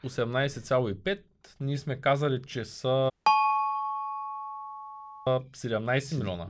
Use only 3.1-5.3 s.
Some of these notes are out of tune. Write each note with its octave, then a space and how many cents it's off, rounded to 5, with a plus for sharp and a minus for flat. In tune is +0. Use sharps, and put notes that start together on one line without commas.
A5 -40 C#6 +0